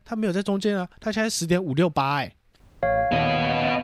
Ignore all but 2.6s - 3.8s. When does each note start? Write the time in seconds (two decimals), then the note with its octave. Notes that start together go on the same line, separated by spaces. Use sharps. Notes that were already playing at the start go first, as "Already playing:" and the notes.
2.83 A1 C#5 F5
3.12 D#2 A#2 B3 D#5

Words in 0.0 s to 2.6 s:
他没有在中间啊，他现在十点五六八，哎，